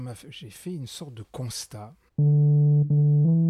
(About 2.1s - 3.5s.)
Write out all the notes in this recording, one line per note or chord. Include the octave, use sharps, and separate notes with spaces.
D3
D3
E3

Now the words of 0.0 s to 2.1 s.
m'a, j'ai fait une sorte de constat.